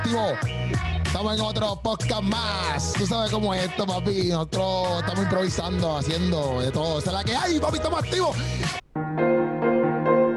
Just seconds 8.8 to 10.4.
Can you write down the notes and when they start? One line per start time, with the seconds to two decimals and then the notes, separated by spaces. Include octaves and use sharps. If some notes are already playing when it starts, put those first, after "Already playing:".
8.95 D#3
9.17 A#3 F4 C5
9.39 D#3
9.62 A#3 F4 C5
9.83 D#3
10.06 A#3 F4 C5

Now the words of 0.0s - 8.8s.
activos. Estamos en otro podcast más. Tú sabes cómo es esto, papi. Nosotros estamos improvisando, haciendo de todo. Esta es la que hay, papi, estamos activos.